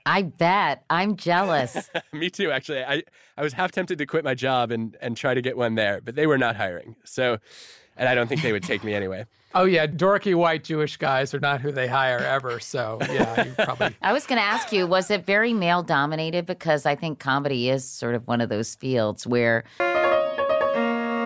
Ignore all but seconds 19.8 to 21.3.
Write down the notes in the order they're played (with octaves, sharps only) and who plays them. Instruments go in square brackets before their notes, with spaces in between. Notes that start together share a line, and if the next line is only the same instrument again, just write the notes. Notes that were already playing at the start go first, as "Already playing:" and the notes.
Already playing: [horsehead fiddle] F4 [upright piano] C#5
[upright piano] D#5
C#5
D#5
C#5
D#5
C#5
[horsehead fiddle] A#3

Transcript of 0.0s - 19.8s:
I bet. I'm jealous. Me too, actually. I, I was half tempted to quit my job and and try to get one there, but they were not hiring. So and I don't think they would take me anyway. Oh yeah, dorky white Jewish guys are not who they hire ever. So yeah, you probably. I was going to ask you, was it very male dominated? Because I think comedy is sort of one of those fields where